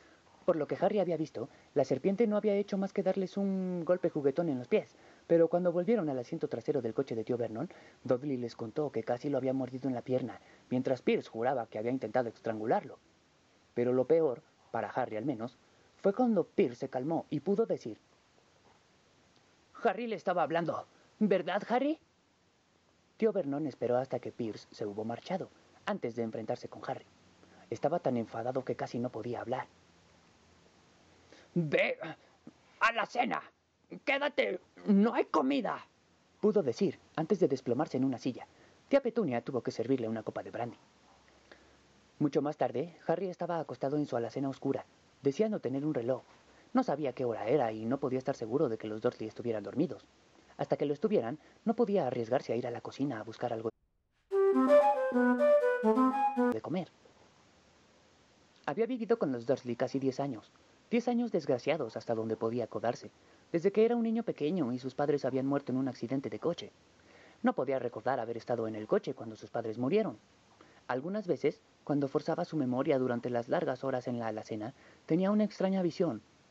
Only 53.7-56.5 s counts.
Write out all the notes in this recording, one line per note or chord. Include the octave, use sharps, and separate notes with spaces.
G4
C4
D5
G#5
C5
B3
D5
B4
A3
C4
G#5
B3